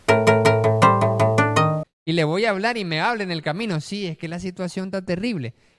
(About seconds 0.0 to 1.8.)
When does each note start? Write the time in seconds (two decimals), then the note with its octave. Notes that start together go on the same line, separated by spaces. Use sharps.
0.08 A2 A#4
0.27 A2 A#4
0.45 A2 A#4
0.64 A2
0.82 G3 C5
1.01 A2
1.20 A2
1.38 D4
1.56 D#3 D#5